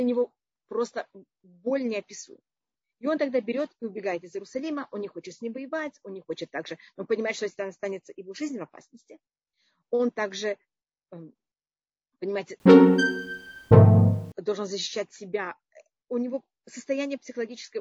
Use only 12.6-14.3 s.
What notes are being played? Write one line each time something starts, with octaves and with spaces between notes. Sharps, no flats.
F#3 C4 C#4 F#4 A4 A#4
G6
G#2 B2 D#3 F3 A3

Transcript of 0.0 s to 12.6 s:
него просто боль неописуемая. И он тогда берет и убегает из Иерусалима, он не хочет с ним воевать, он не хочет также, он понимает, что если останется его жизнь в опасности, он также, эм, понимаете,